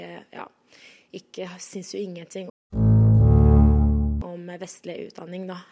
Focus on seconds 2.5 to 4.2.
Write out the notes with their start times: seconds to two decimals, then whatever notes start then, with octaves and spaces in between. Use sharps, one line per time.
2.74 A1
3.16 D2